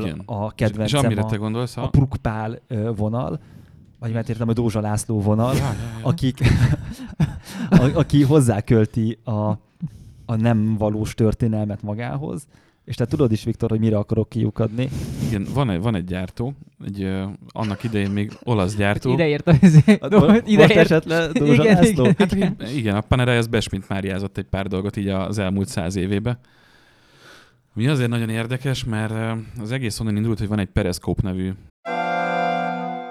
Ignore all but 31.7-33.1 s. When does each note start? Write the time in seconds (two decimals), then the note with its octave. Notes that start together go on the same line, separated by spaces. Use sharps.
31.86 F3 B3 D4 C5 F5 G5